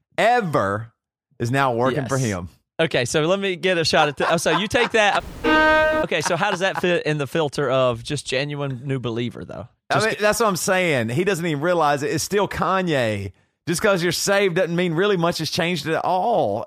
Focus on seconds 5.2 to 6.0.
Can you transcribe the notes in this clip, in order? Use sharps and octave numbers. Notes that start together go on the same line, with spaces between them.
D#4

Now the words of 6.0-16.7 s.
Okay, so how does that fit in the filter of just genuine new believer though? I mean, that's what I'm saying. He doesn't even realize it. It's still Kanye. Just because you're saved doesn't mean really much has changed at all.